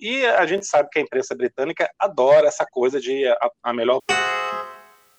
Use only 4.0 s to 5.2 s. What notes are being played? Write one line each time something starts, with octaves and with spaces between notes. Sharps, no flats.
F#4 G#4 C5 E5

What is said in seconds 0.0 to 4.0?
E a gente sabe que a imprensa britânica adora essa coisa de a, a melhor